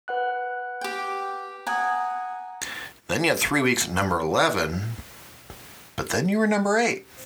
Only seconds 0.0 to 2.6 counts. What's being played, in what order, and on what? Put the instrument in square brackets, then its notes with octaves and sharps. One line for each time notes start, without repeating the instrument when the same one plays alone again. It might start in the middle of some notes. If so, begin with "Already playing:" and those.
[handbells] B4 F#5 F#6
[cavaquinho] G4 G5
[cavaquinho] F#5 G#5 [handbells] A#5 D#6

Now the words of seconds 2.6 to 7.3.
Then you had three weeks at number 11, but then you were number eight.